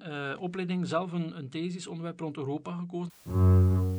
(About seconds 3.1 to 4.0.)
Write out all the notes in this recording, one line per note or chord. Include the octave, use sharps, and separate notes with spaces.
F#2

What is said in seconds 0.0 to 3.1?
uh, opleiding zelf een, een thesisonderwerp rond Europa gekozen.